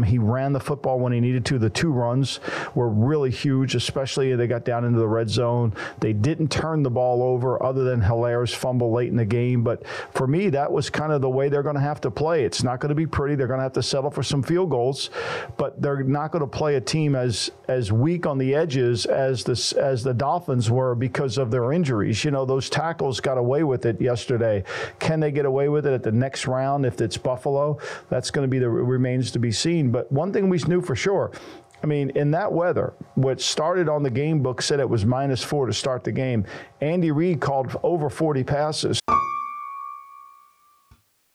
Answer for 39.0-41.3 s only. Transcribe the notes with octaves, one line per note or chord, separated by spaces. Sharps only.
C#6 D6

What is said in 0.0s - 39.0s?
He ran the football when he needed to. The two runs were really huge, especially they got down into the red zone. They didn't turn the ball over, other than Helaire's fumble late in the game. But for me, that was kind of the way they're going to have to play. It's not going to be pretty. They're going to have to settle for some field goals, but they're not going to play a team as as weak on the edges as the as the Dolphins were because of their injury injuries. You know, those tackles got away with it yesterday. Can they get away with it at the next round if it's Buffalo? That's going to be the remains to be seen. But one thing we knew for sure I mean, in that weather, what started on the game book said it was minus four to start the game. Andy Reid called over 40 passes.